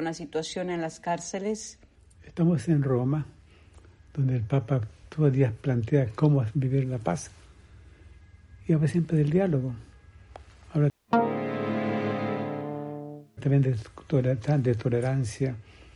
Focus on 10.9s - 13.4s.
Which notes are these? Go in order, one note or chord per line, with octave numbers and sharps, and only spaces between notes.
A2 D3 G#3 A#3 C4 E4 F4